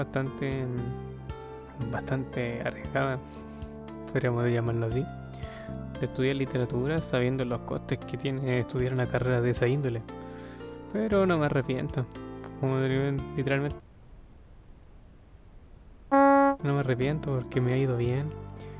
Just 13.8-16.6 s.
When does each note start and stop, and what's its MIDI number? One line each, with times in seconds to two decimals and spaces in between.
16.12 16.50 61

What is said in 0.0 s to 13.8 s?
bastante bastante arriesgada, podríamos llamarlo así, de estudiar literatura sabiendo los costes que tiene estudiar una carrera de esa índole. Pero no me arrepiento como literalmente